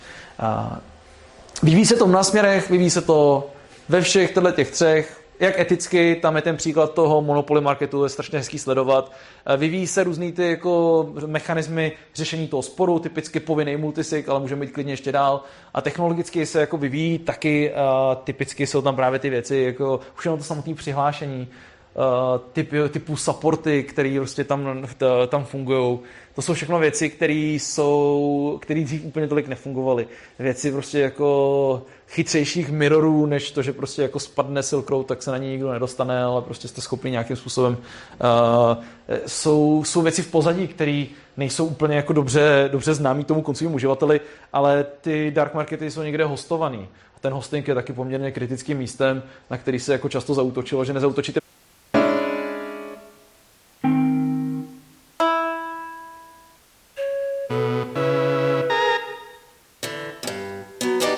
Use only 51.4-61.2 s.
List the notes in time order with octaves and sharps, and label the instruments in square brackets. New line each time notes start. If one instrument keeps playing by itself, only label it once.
[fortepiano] G#3 C#4 D4 E4 D5
[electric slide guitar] D#3 C4 G5
[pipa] E4
[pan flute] C#5
[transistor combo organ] B2 [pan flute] A4
[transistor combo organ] C#3 E4 [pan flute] B4
[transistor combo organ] G#4 A#4 A#5
[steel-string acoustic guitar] D3 E3
E2 G2
F#3 B3
E2 B3 D4 D#4 G4 D5